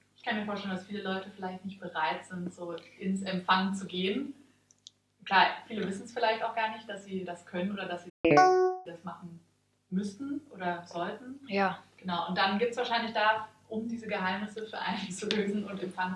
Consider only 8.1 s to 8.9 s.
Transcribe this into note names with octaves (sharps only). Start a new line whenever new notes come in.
E3
D3
F#4